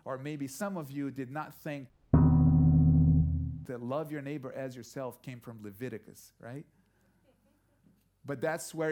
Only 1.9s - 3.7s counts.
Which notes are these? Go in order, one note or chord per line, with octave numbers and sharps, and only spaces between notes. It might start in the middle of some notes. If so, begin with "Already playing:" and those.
E1 D#3 B3 C4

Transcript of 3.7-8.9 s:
that love your neighbor as yourself came from Leviticus, right? But that's where